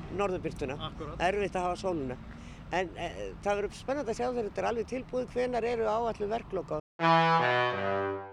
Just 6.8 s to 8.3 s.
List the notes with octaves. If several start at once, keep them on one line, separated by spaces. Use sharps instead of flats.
E3
B2
G2